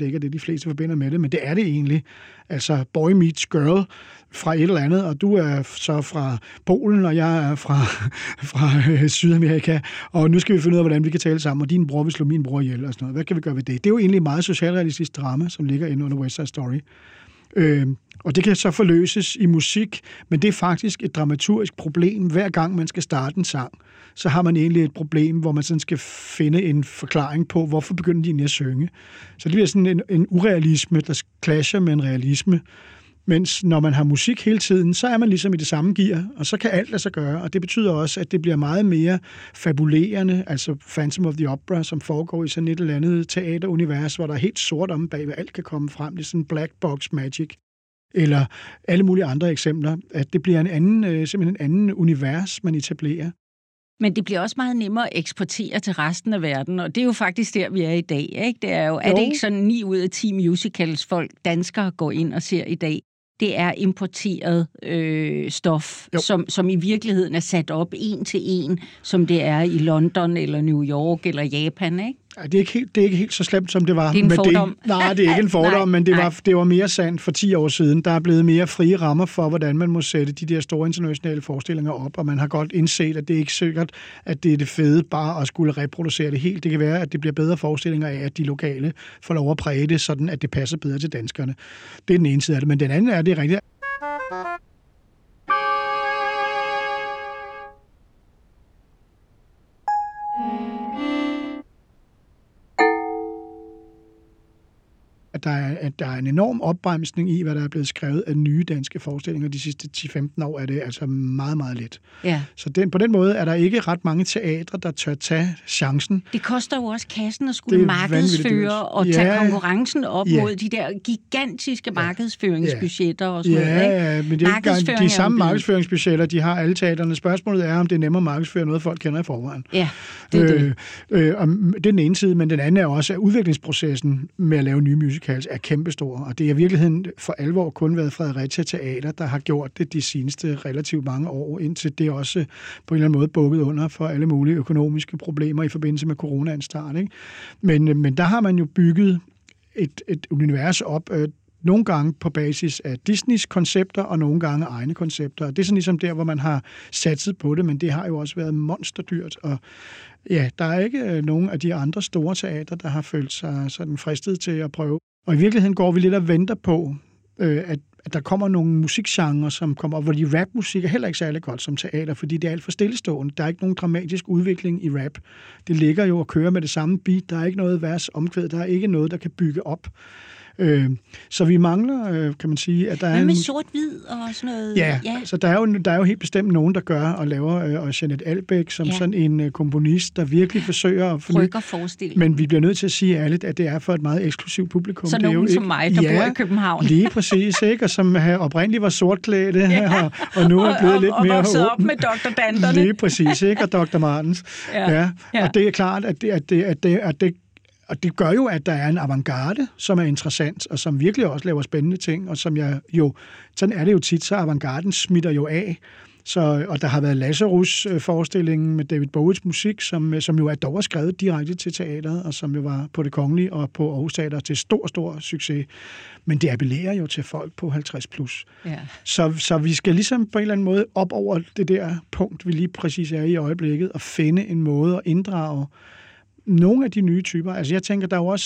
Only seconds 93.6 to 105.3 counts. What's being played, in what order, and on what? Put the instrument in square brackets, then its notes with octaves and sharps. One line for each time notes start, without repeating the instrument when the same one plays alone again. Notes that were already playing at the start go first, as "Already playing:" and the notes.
[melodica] C#5
D4
C5
F#3
F4
[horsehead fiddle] G#4 C#5 [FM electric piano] D6 G6
[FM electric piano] G#5
[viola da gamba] G#3 A#3 B3
C4 D4 E4
[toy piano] E4 A4 F#5 G5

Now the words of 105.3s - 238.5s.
at der er, at der er en enorm opbremsning i, hvad der er blevet skrevet af nye danske forestillinger de sidste 10-15 år, er det altså meget, meget let. Ja. Så den, på den måde er der ikke ret mange teatre, der tør tage chancen. Det koster jo også kassen at skulle markedsføre og tage ja, konkurrencen op ja. mod de der gigantiske ja. markedsføringsbudgetter og sådan ja, noget. Ikke? Ja, men det er ikke de samme markedsføringsbudgetter, de har alle teaterne. Spørgsmålet er, om det er nemmere at markedsføre noget, folk kender i forvejen. Ja, det er øh, det. Øh, og det er den ene side, men den anden er også, at udviklingsprocessen med at lave nye musicals er kæmpestor, og det er i virkeligheden for alvor kun været Fredericia Teater, der har gjort det de seneste relativt mange år, indtil det også på en eller anden måde bukket under for alle mulige økonomiske problemer i forbindelse med coronaens start. Ikke? Men, øh, men der har man jo bygget et, et univers op, øh, nogle gange på basis af Disneys koncepter, og nogle gange egne koncepter. Det er sådan ligesom der, hvor man har satset på det, men det har jo også været monsterdyrt. Og ja, der er ikke øh, nogen af de andre store teater, der har følt sig sådan fristet til at prøve. Og i virkeligheden går vi lidt og venter på, øh, at at der kommer nogle musikgenre, som kommer hvor de rapmusik er heller ikke særlig godt som teater, fordi det er alt for stillestående. Der er ikke nogen dramatisk udvikling i rap. Det ligger jo og kører med det samme beat. Der er ikke noget vers omkvæd. Der er ikke noget, der kan bygge op. Øh, så vi mangler, øh, kan man sige, at der Hvad er... med en, sort-hvid og sådan noget? Ja, ja. så der er, jo, der er jo helt bestemt nogen, der gør og laver, øh, og Jeanette Albeck som Ja. ja. sådan en øh, komponist, der virkelig forsøger at forny. Rykker forestillingen. Men vi bliver nødt til at sige ærligt, at det er for et meget eksklusivt publikum. Så er nogen som mig, der bor i København. lige præcis, ikke? Og som oprindeligt var sortklædte, ja. og, og nu er blevet og, lidt og mere vokset op åben. med Dr. Danterne. Lige præcis, ikke? Og Dr. Martens. Ja, ja. ja. Og det er klart, at det, at det, at det, at det og det gør jo, at der er en avantgarde, som er interessant, og som virkelig også laver spændende ting, og som jeg jo, sådan er det jo tit, så avantgarden smitter jo af. Så, og der har været Lazarus-forestillingen med David Bowies musik, som, som jo er dog skrevet direkte til teateret, og som jo var på det kongelige og på Aarhus Teater til stor, stor succes. Men det appellerer jo til folk på 50 plus. Ja. Så, så vi skal ligesom på en eller anden måde op over det der punkt, vi lige præcis er i øjeblikket, og finde en måde at inddrage nogle af de nye typer. Altså jeg tænker, der er jo også